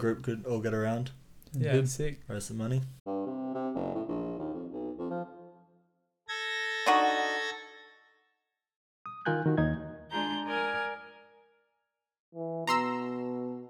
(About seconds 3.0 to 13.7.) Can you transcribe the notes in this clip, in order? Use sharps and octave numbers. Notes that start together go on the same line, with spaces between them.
G2
C3
C3
F#1
A2
A#1
D#2
F2
B1
F2
F3
A4 G#6 A#6
D3 D#4 F#4
D#6
D#3 F4 A#4 G#5 F#6 G6
D#3 F#4
D#2 D#4 D#5 G#6
G#3 D4 F4 G#4 A#5 G6
A#4 D5 G#5 D#6 F6 G#6
E3
B2 A#5 C6 E6